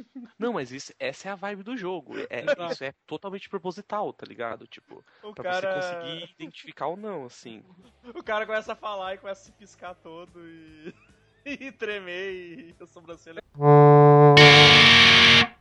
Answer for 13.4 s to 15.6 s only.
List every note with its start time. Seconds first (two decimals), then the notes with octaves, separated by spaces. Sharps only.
13.57 D3
14.37 A#3 F#4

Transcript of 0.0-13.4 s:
Não, mas isso, essa é a vibe do jogo. É, isso é totalmente proposital, tá ligado? Tipo, O pra cara. você conseguir identificar ou não, assim. O cara começa a falar e começa a se piscar todo e. e tremer e a sobrancelha.